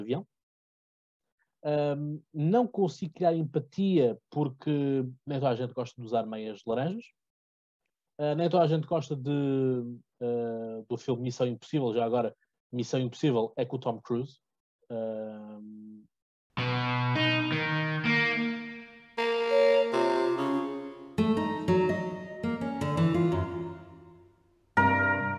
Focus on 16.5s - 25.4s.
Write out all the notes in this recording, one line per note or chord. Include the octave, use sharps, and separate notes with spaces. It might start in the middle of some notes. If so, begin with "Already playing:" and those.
B2
D#4
D#3
A#3
A#3
C#5
C3 F4
C#3 C#4
A3
D#4
F#3
D#5
A#3
C#4
D3
E3
F4
F#2
G2 C3 A#4